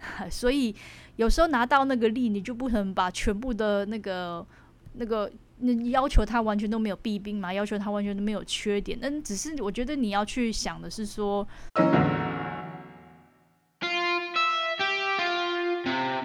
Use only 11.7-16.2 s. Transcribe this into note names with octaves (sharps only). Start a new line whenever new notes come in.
E3 A#3 C#4 D#5 E6
A1 E2 D3 F#3
F4
E5
G4
F4
C3